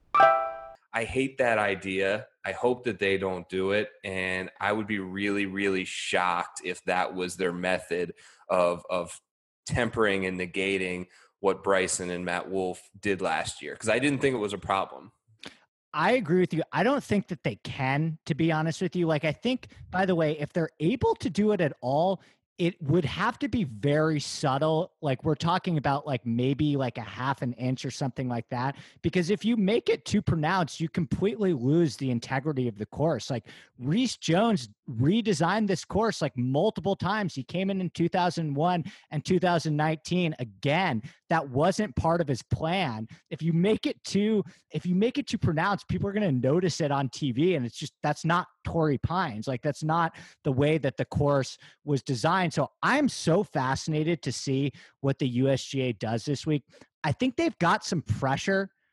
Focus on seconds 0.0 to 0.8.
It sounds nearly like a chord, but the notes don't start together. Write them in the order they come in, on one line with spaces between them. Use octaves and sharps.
D6 E6 G5 E5